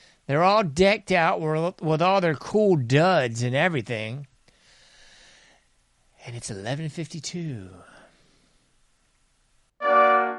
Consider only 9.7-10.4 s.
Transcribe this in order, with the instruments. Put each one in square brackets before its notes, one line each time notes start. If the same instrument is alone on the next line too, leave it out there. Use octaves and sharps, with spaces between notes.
[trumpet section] A#3 D4 F#4 D5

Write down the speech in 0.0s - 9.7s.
they're all decked out with all their cool duds and everything. And it's 11:52.